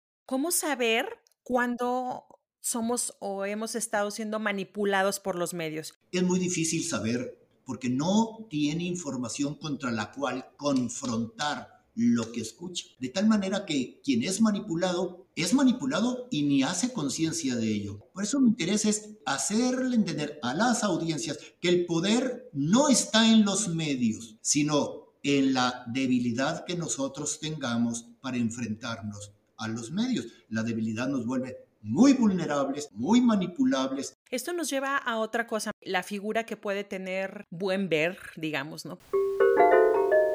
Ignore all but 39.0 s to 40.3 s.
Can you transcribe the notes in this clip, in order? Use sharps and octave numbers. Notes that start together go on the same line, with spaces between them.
G4
G4 A#4 C5
D#4 F#4 G#4 B4 F5
E4 F#4 A4 C5 E5
G4 A#5
D#5